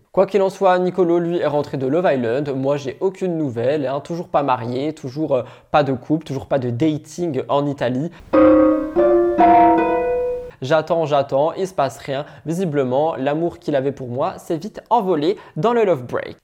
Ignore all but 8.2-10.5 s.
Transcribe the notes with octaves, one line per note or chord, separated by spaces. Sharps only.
C#4 D#4 C5 D#5
F4 D5
E4 B4 F5 A#5
B4